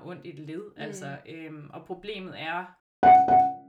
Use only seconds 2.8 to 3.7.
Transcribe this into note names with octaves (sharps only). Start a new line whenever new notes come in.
F#5
F#5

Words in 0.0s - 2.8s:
ondt i et led. Mm. Altså, øhm, og problemet er,